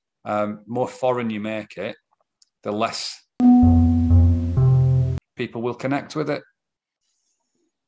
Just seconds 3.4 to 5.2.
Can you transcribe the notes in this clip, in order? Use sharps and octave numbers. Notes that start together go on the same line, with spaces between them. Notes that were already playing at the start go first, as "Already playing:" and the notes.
Already playing: B3
F2
F2
C3